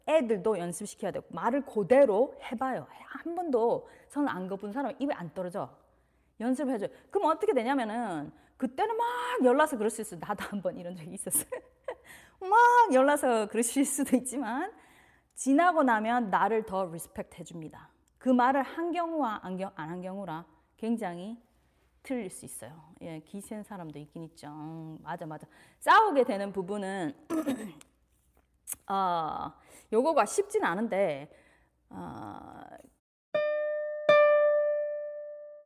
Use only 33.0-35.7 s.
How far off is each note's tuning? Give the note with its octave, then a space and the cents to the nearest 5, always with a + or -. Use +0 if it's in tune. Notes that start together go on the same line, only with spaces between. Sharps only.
D5 +40
D5 +15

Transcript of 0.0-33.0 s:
애들도 연습시켜야 되고 말을 그대로 해봐요. 한 번도 선을 안 그어본 사람 입에 안 떨어져. 연습을 해줘요. 그럼 어떻게 되냐면은 그때는 막 열나서 그럴 수 있어요. 나도 한 번 이런 적이 있었어요. 막 열나서 그러실 수도 있지만 지나고 나면 나를 더 respect 해줍니다. 그 말을 한 경우와 안 한 경우라 굉장히 틀릴 수 있어요. 예, 기센 사람도 있긴 있죠. 음, 맞아, 맞아. 싸우게 되는 부분은, 어, 요거가 쉽진 않은데, 어,